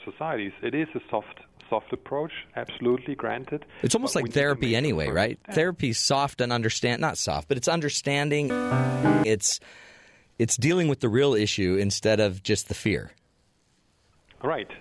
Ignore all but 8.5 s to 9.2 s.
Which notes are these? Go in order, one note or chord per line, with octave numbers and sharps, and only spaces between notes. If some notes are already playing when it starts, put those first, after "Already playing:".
Already playing: B3 D4
C3
D#3 G#3 D4 G4